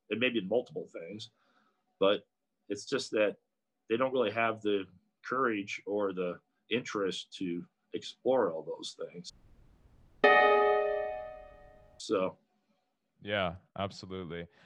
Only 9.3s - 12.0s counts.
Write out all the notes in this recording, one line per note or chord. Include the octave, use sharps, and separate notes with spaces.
G#4 D5 D#5 F#5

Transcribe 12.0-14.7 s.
So, yeah, absolutely.